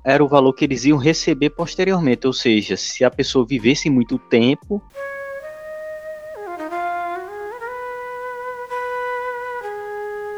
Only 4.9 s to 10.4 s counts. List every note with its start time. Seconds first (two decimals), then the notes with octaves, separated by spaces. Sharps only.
4.95 C#5
5.42 D#5
6.36 G#4
6.47 F4
6.58 D#4
6.70 F4
7.16 F#4
7.28 G#4
7.52 B4
7.60 A#4
7.68 B4
8.69 B4
9.63 G#4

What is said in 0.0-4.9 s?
era o valor que eles iam receber posteriormente, ou seja, se a pessoa vivesse muito tempo,